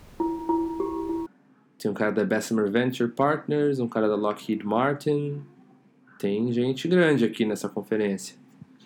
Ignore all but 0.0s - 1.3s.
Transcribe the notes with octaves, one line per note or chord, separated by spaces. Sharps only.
E4
E4
G4
E4